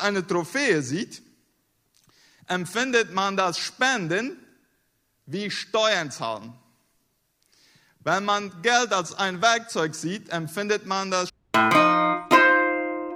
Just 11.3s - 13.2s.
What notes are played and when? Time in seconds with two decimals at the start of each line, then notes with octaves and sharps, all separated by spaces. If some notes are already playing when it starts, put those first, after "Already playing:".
11.54 A2
11.71 F3 D#4
12.31 D#4 F4 C5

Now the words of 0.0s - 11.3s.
eine Trophäe sieht, empfindet man das Spenden wie Steuern zahlen. Wenn man Geld als ein Werkzeug sieht, empfindet man das